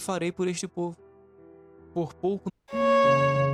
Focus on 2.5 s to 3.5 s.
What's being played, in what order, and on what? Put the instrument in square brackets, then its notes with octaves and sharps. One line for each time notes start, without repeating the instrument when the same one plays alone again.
[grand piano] A#3 [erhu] C#5
[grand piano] C#3
C#3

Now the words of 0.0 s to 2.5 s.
farei por este povo? Por pouco